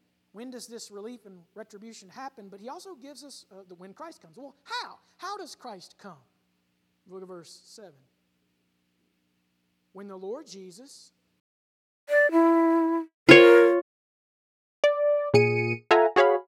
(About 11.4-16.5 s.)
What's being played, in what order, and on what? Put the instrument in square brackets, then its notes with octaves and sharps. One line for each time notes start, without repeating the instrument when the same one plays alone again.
[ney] D5
E4
[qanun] F4 C#5 [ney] A#4
[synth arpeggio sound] D5
A#2 G#4 C#7 D#7
F4 A4 E5 F#5 G#5 A#5
F#4 G#4 C#5 F5 B5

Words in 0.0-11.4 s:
When does this relief and retribution happen? But he also gives us uh, the when Christ comes. Well, how? How does Christ come? Look at verse 7. When the Lord Jesus